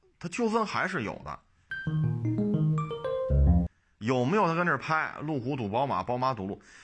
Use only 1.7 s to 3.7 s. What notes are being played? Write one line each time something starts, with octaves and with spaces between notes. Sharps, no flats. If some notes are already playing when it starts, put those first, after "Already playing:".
G6
D#3
A#2
D#4
G#3
D#3
D6
A#4
C5
C#2
F2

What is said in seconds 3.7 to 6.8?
有没有他跟这拍路虎堵宝马，宝马堵路，